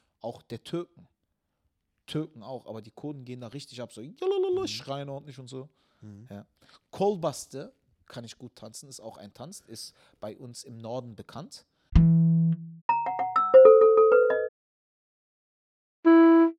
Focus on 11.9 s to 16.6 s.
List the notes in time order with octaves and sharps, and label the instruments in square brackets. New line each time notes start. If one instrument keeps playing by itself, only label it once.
[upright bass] E3
[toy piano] A#5
F#5
F#5
E6
C5
A4
A4
A4
B4
D#5
[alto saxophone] E4